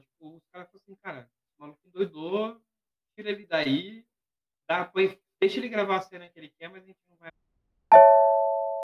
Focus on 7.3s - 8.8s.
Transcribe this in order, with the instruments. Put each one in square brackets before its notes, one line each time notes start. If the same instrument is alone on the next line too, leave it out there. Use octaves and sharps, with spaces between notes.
[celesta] C#5 E5 A5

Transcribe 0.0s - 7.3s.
Tipo, os caras falaram assim, cara, o maluco endoidou, tira ele daí, dá, põe, deixa ele gravar a cena que ele quer, mas a gente não vai